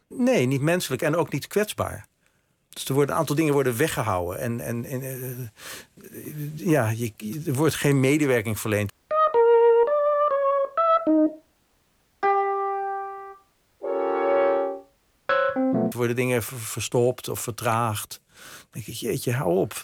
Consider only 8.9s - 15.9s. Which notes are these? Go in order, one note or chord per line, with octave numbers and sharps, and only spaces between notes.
D#5
A#4
D5
C#5
E5
D#4
G4
C#4 F4 G4 A4 A#4 C#5
C5 C#5 E6 F#6 G#6
C4
B2 F3 F#3 A3 B3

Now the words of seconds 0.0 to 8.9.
Nee, niet menselijk en ook niet kwetsbaar. Dus er worden een aantal dingen worden weggehouden. En, en, en eh, ja, je, er wordt geen medewerking verleend.